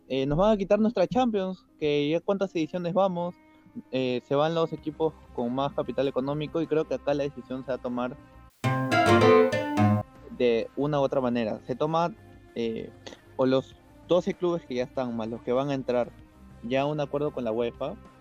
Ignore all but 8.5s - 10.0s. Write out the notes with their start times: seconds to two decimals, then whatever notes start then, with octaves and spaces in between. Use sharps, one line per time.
8.64 C3
8.92 E4 F5
9.06 G2 A#3 F4
9.21 B3 C4 A4
9.52 D4
9.77 G#2